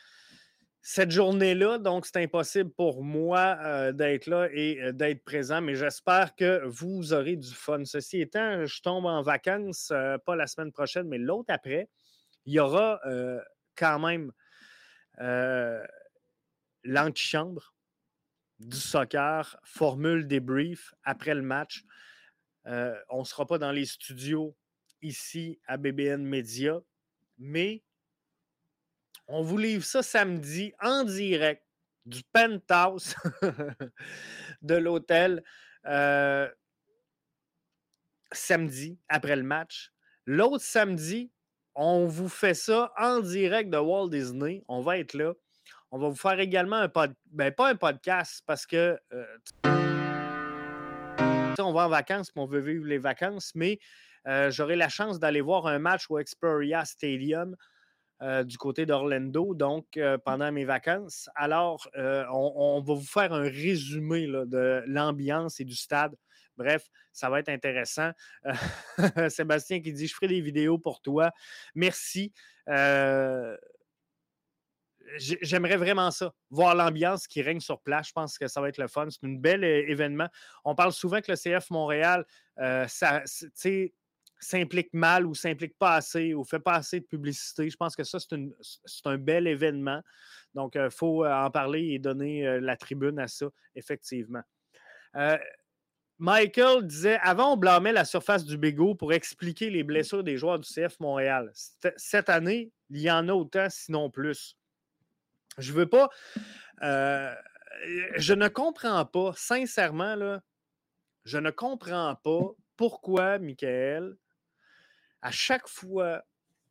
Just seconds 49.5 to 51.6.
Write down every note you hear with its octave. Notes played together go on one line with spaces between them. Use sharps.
D3 F3
C3 D#3